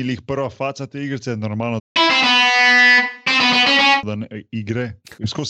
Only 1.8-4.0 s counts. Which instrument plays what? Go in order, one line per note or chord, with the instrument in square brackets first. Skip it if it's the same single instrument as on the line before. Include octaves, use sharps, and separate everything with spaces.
[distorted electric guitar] E4
C4
B3
C4
B3
B3
C#4
C#4